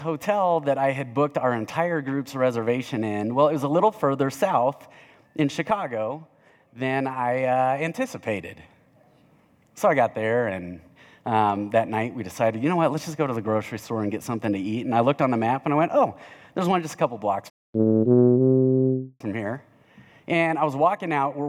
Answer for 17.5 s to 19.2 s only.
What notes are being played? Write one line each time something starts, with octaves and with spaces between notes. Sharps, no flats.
A2
B2
C3